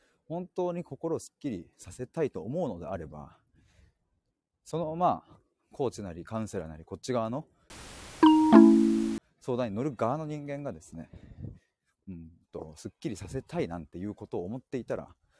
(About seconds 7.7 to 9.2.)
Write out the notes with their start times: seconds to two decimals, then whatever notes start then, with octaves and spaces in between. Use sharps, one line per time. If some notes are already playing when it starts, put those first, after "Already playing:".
8.23 D#4 A#5
8.53 A3 C#4 E4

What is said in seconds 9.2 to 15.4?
相談に乗る側の人間がですね、うんと、すっきりさせたいなんていうことを思っていたら、